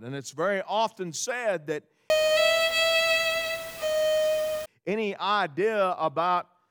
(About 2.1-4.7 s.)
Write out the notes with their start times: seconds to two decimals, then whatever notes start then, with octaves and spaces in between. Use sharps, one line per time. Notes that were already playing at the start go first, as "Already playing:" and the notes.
Already playing: D#5
2.37 E5
2.72 E5
3.80 D#5